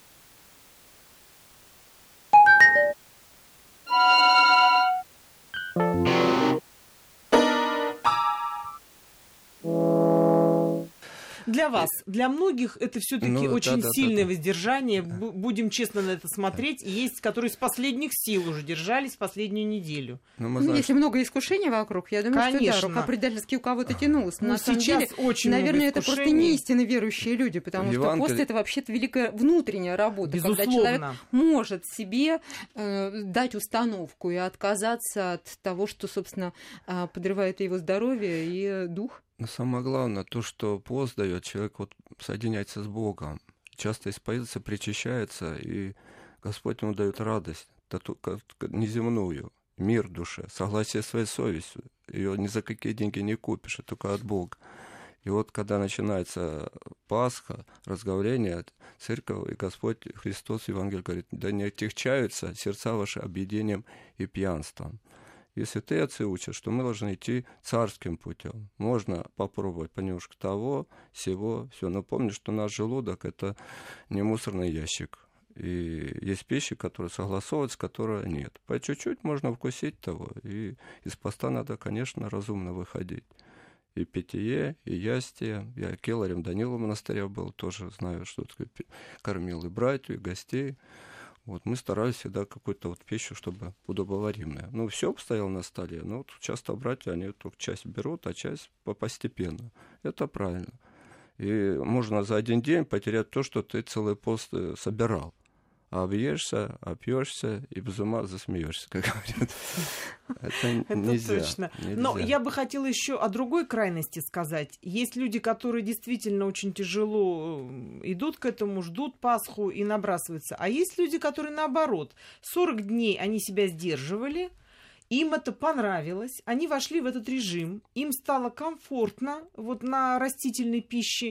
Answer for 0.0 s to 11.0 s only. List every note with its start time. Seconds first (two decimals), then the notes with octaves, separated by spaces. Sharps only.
2.33 G#5
2.46 G6
2.61 A#6
2.75 D5
3.92 F#5 B5 F6
5.54 F#6 G6
5.76 F3 A4 D5
5.94 F#2 C4 F4
6.07 C3 F#3 B4 D5
6.40 D#4 A#4
7.32 B3 D4 D#4 A#4
8.05 G#5 A#5 D6 E6
9.64 E3 G#3 C#4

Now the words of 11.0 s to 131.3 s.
Для вас, для многих это все-таки ну, очень да, сильное да, да, воздержание. Да. Будем честно на это смотреть. И есть, которые с последних сил уже держались последнюю неделю. Ну, ну знаем, если много искушений вокруг, я думаю, Конечно. что да, рука предательски у кого-то тянулась. Ну, на самом деле, очень наверное, это просто не истинно верующие люди, потому Евангелие... что пост это вообще-то великая внутренняя работа, Безусловно. когда человек может себе э, дать установку и отказаться от того, что, собственно, э, подрывает его здоровье и дух. Но самое главное, то, что пост дает, человек вот соединяется с Богом, часто исповедуется, причащается, и Господь ему дает радость, неземную, мир душе, согласие своей совестью. Ее ни за какие деньги не купишь, а только от Бога. И вот когда начинается Пасха, разговление, церковь и Господь Христос, Евангелие говорит, да не отягчаются сердца ваши объедением и пьянством. Если ты отцы учат, что мы должны идти царским путем, можно попробовать понемножку того, всего, все. Но помни, что наш желудок это не мусорный ящик. И есть пищи, которые согласовываются, которые нет. По чуть-чуть можно вкусить того. И из поста надо, конечно, разумно выходить. И питье, и ястие. Я келарем Данила монастыря был, тоже знаю, что. Кормил и братью, и гостей. Вот, мы старались всегда какую-то вот пищу, чтобы удобоваримая. Ну, все стояло на столе, но вот часто братья, они только часть берут, а часть постепенно. Это правильно. И можно за один день потерять то, что ты целый пост э, собирал объешься, опьешься и без ума засмеешься, как говорят. Это нельзя. точно. Но я бы хотела еще о другой крайности сказать. Есть люди, которые действительно очень тяжело э, идут к этому, ждут Пасху и набрасываются. А есть люди, которые наоборот. 40 дней они себя сдерживали, им это понравилось, они вошли в этот режим, им стало комфортно вот на растительной пище,